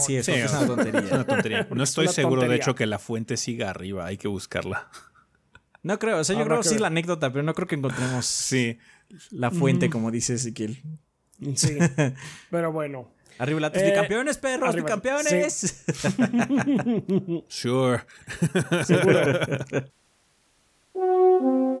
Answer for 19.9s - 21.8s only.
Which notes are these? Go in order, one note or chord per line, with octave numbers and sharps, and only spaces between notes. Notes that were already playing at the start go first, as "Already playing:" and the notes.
F#4
C4